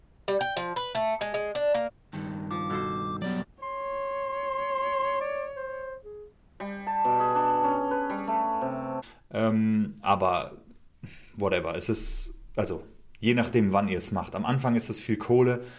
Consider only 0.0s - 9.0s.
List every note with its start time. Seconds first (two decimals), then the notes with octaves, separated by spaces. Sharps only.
0.28 G3
0.41 G5
0.57 F3
0.76 B4
0.95 A3
1.21 G#3
1.34 G#3
1.55 D4
1.74 A#3
2.13 G2 D#3
2.51 F3 D6
2.70 B2 A4 C5
3.22 F#2 F#3 G3 B3 D5
3.62 C#5 C6
5.21 D5
5.56 C5
6.04 G#4
6.60 G3
6.87 A5
7.05 B2
7.20 G#4
7.35 D4
7.64 C#4
7.91 B4
8.10 G3
8.27 A3
8.61 C3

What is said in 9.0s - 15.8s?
Ähm, aber whatever, es ist, also Je nachdem, wann ihr es macht. Am Anfang ist es viel Kohle,